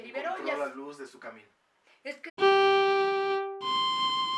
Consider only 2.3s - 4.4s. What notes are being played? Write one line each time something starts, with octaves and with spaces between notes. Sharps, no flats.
G4
C6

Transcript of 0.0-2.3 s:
liberó, ya la es, luz de su camino. es que